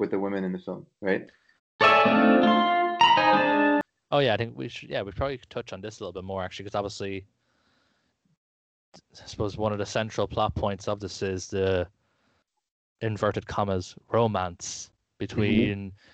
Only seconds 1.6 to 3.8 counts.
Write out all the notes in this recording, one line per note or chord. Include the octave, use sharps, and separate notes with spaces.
A4 C#5 D5 E5 G#5
A3 C4 D4 D#4 F4
F4 C6
A#5 B5
D#4 C5 G#5
G#3 D4 A5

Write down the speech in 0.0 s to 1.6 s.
with the women in the film, right?